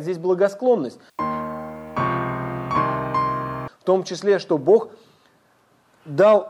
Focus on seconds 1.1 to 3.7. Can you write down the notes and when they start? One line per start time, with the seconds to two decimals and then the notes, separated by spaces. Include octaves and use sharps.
1.19 D#2 D#3 C6
1.97 C#2 C3 F3 C#6
2.71 C#6
2.75 C2 C3 D#3 C6
3.14 C6